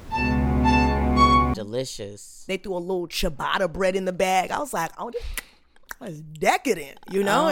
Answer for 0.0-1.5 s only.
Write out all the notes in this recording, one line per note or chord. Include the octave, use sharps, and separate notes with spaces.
C#2 B2 G#3 A5
A5
C#6